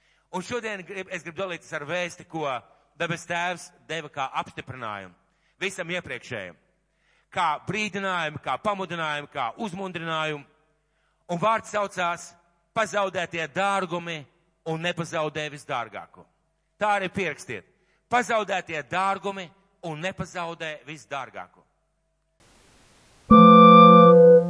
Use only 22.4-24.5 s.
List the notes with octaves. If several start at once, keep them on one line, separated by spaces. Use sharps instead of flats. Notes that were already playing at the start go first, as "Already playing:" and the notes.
F3 A3 B4 D6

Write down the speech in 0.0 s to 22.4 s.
Un šodien grib, es gribu dalīties ar vēsti, ko debes tēvs deva kā apstiprinājumu visam iepriekšējiem. Kā brīdinājumu, kā pamudinājumu, kā uzmundrinājumu. Un vārds saucās pazaudētie dārgumi un nepazaudē visdārgāko. Tā arī pierakstiet. Pazaudētie dārgumi un nepazaudē visdārgāko.